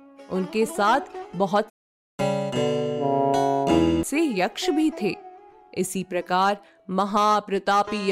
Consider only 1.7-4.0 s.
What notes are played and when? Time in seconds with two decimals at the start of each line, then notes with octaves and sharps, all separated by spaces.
2.19 C#3 G3
2.53 B2 D3
3.00 C#3
3.34 F#4
3.67 E2 G#2 E3